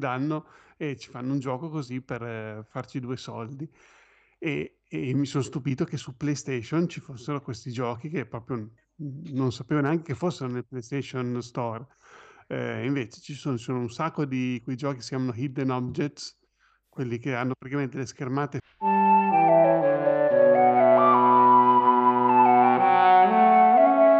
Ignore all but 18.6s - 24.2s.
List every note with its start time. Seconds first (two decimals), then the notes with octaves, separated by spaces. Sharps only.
18.82 G3 A5
19.31 E3 G5
19.49 E5
19.64 C#5
19.81 D3 C#5
20.00 C#5
20.06 D5
20.31 B2 C#5
20.55 F#5
20.73 F#5
20.80 E5
20.98 D6
21.14 B5
21.80 B2
22.29 A5
22.46 F#5
22.63 G5
22.78 F#3 G5
23.03 F#5
23.28 A3 F#5
23.77 C#4 E5
23.86 F#5
23.96 E5